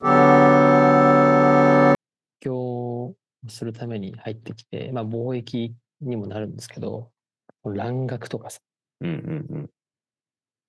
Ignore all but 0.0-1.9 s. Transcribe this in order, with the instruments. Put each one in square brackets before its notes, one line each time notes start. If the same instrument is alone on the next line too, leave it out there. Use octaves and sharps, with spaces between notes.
[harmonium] D3 F#3 B3 G4 A4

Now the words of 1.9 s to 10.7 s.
教をするために入ってきて、まあ貿易にもなるんですけど、蘭学とかさ、うんうんうん。